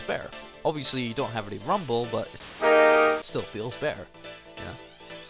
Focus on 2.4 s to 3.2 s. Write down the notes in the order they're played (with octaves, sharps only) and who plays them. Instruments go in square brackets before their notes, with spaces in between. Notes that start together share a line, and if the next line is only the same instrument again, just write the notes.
[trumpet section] A#3 D#4 G4 G#4 A#4 D#5